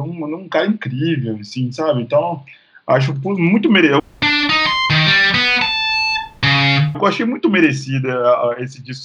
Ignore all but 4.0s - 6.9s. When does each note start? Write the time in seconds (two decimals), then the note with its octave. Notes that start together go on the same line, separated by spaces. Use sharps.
4.23 D4
4.50 D#4
4.66 C6
4.90 D#3
5.07 G3
5.34 B3
5.62 A5
6.43 C#3